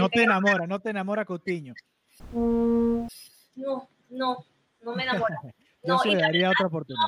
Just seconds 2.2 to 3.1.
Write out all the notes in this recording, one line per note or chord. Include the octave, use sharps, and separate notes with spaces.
A#3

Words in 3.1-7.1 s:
No, no, no me enamora. Yo No, le la daría otra no, oportunidad.